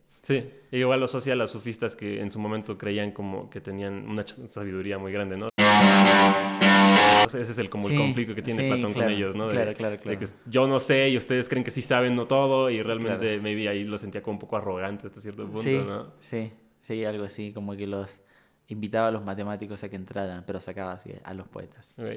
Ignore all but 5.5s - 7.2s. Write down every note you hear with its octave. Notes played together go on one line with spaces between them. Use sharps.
G#2
G2
G2
G2
G#2